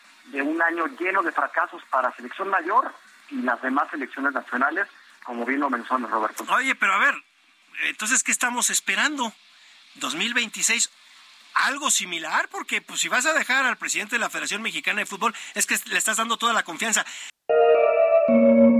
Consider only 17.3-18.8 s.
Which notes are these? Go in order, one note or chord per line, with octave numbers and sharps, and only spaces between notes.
A#4 D#5 F5
D5 E5
A#3 C#5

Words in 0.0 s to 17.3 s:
de un año lleno de fracasos para selección mayor y las demás selecciones nacionales, como bien lo menciona Roberto. Oye, pero a ver, entonces, ¿qué estamos esperando? 2026, algo similar, porque pues si vas a dejar al presidente de la Federación Mexicana de Fútbol, es que le estás dando toda la confianza.